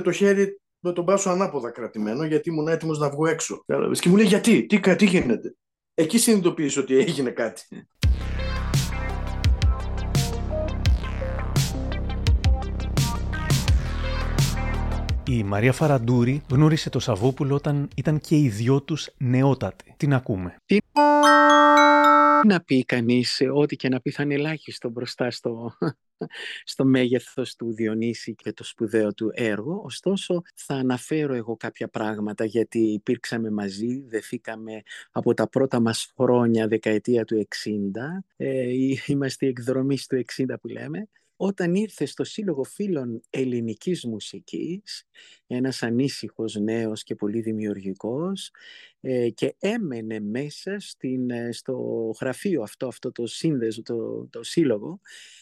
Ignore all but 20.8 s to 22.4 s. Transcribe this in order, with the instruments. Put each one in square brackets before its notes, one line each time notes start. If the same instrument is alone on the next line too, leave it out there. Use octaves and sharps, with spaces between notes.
[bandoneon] D4 [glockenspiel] A5
[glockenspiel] C#6 E6 G6 A#6
D6
F6 C#7
E6